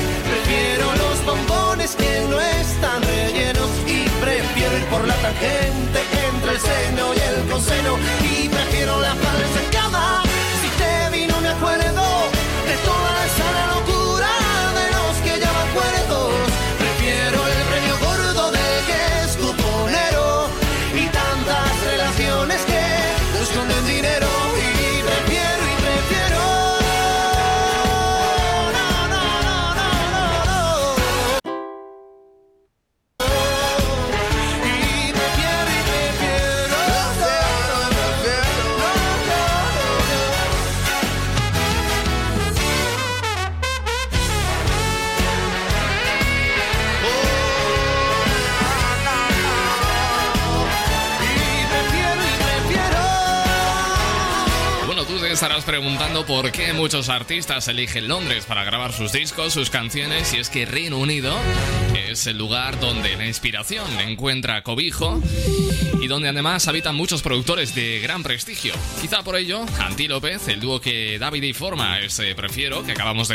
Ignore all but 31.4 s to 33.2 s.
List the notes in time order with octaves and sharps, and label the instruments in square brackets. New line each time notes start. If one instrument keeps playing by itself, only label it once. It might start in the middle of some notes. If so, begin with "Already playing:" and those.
[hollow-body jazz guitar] E4 G4 C5